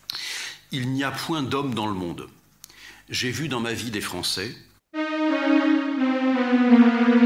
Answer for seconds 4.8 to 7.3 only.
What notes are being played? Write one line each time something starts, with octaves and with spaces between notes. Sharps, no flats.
D#4
C#4
C4
B3
A#3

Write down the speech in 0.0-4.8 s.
Il n'y a point d'homme dans le monde. J'ai vu dans ma vie des Français,